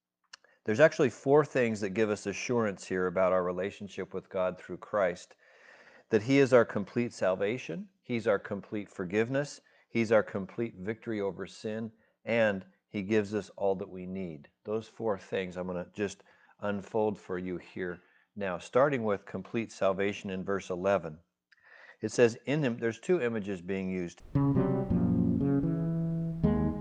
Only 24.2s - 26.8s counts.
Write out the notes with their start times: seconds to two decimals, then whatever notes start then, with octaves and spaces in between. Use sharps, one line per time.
24.35 C#3
24.55 C3 F#3 G3
24.90 F#2 A#2 F3
25.41 C#3
25.63 E3
26.43 D#2 G#3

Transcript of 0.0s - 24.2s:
There's actually four things that give us assurance here about our relationship with God through Christ that He is our complete salvation, He's our complete forgiveness, He's our complete victory over sin, and He gives us all that we need. Those four things I'm going to just unfold for you here now, starting with complete salvation in verse 11. It says, In Him, there's two images being used